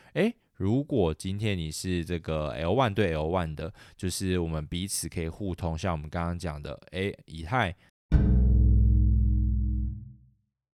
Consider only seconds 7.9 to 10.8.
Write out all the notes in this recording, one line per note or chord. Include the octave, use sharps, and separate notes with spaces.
B1 G#2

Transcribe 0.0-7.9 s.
诶。如果今天你是这个 L one 对 L one 的，就是我们彼此可以互通，像我们刚刚讲的，诶，以太